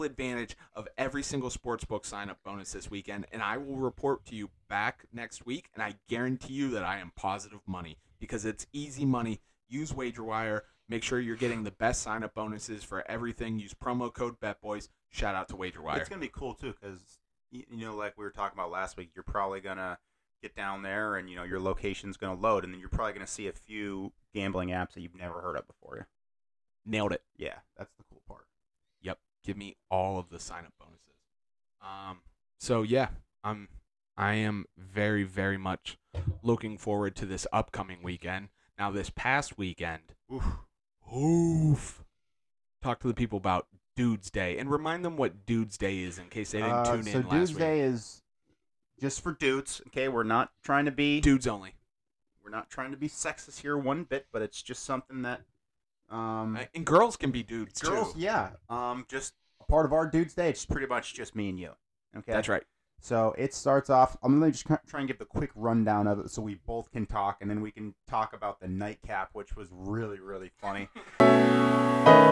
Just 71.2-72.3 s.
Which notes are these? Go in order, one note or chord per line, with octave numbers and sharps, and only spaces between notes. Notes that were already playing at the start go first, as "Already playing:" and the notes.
Already playing: B2 A3 C#4 C#5 E5
D#3 A3 C#4 B4 D#5